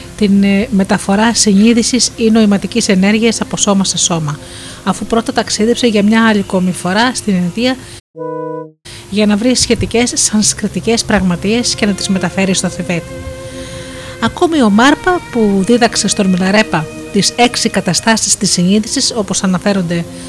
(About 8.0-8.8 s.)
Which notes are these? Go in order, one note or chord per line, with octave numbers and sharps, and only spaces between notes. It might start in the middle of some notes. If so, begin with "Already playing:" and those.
D#3 B4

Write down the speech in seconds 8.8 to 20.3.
για να βρει σχετικές σανσκριτικές πραγματείε και να τις μεταφέρει στο Θιβέτ. Ακόμη ο Μάρπα που δίδαξε στον Μιλαρέπα τις έξι καταστάσεις της συνείδησης όπως αναφέρονται,